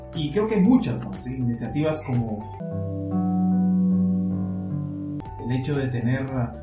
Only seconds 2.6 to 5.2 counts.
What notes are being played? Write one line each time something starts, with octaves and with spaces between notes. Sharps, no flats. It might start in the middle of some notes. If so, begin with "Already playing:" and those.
Already playing: E3 G3
G2
F#3
B3
G2
G1
D3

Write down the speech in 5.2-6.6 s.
el hecho de tener